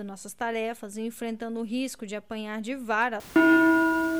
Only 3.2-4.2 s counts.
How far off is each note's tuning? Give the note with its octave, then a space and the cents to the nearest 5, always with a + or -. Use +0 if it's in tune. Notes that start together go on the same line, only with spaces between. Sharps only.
E4 -25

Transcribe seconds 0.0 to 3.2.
nossas tarefas e enfrentando o risco de apanhar de vara